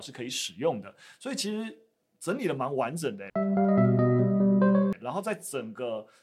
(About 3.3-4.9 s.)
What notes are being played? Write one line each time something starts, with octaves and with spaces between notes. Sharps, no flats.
G3 E5
G3 F5
D#5
B2 E5
B2 D#5
G3
G3
G3 C5
C#5